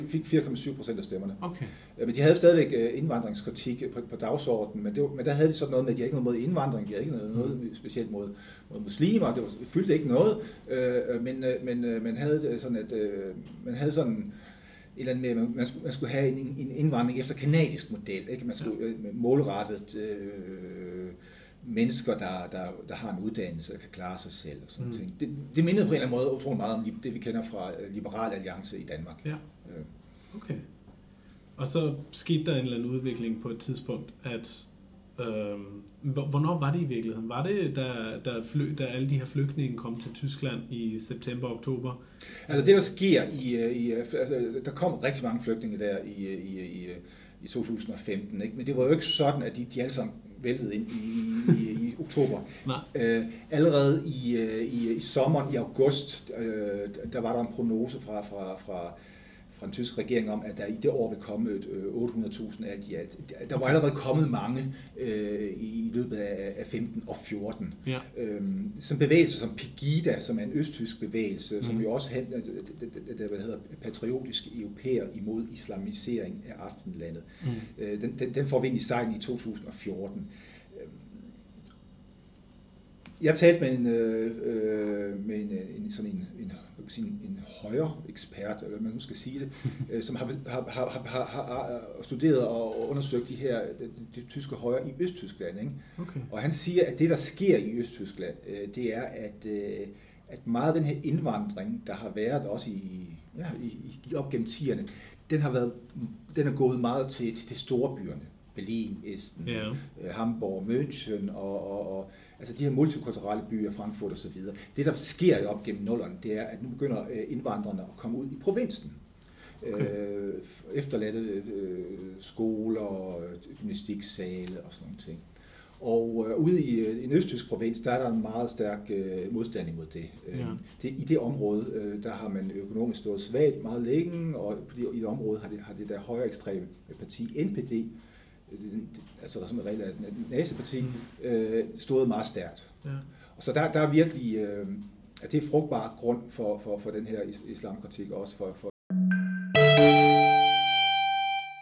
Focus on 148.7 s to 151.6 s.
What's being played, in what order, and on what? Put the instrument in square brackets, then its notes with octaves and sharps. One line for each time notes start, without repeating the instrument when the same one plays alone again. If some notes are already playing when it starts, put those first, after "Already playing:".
[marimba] F#3
G6
[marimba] D3 A4 [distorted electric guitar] E5
[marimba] D4 A4 E5 [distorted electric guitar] G5